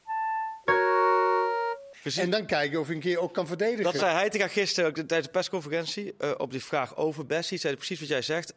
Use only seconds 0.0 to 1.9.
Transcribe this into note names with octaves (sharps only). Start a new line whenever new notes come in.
A5
F#4 A#4 C#5 G#6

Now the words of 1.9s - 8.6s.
En dan kijken of je een keer ook kan verdedigen. Dat zei Heitinga gisteren ook tijdens de persconferentie uh, op die vraag over Bessie. Zei precies wat jij zegt.